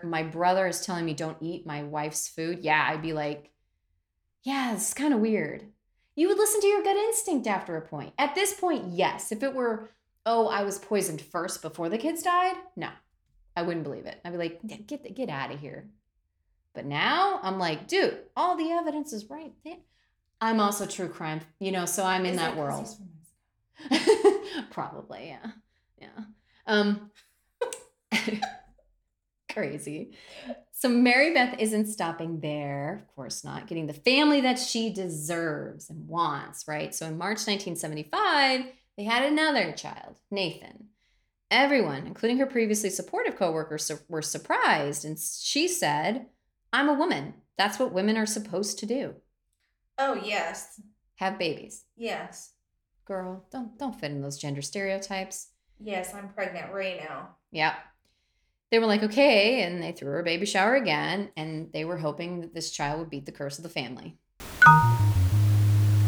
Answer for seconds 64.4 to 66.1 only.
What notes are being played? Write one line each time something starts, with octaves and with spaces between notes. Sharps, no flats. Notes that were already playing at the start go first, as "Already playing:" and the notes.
F#6
D#3 A#5 D#6
A#2
G#2
F#2
G#2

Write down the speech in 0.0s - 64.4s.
My brother is telling me don't eat my wife's food. Yeah, I'd be like, yeah, it's kind of weird. You would listen to your gut instinct after a point. At this point, yes. If it were, oh, I was poisoned first before the kids died, no, I wouldn't believe it. I'd be like, "Yeah, get get out of here. But now I'm like, dude, all the evidence is right there. I'm also true crime, you know, so I'm in Is that 'cause world. he's from Mexico? Probably, yeah. Yeah. Um crazy. So Mary Beth isn't stopping there, of course not, getting the family that she deserves and wants, right? So in March 1975, they had another child, Nathan. Everyone, including her previously supportive coworkers, su- were surprised and she said, "I'm a woman. That's what women are supposed to do. Oh, yes. Have babies." Yes. Girl, don't don't fit in those gender stereotypes. Yes, I'm pregnant right now. Yeah. They were like, okay, and they threw her a baby shower again, and they were hoping that this child would beat the curse of the family.